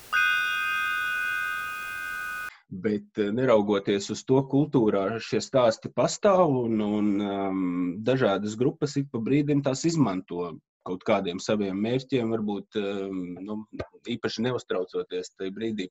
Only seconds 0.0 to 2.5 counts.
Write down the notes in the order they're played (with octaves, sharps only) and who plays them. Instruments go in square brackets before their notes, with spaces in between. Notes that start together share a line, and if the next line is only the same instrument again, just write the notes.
[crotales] D#6 F#6 G6 C7 D#7